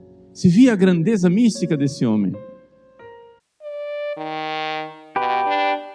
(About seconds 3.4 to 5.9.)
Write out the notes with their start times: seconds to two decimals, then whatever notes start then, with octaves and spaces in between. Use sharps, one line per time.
3.62 D5
4.17 D#3
5.16 B2 G4 B4
5.46 D4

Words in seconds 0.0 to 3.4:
se via a grandeza mística desse homem.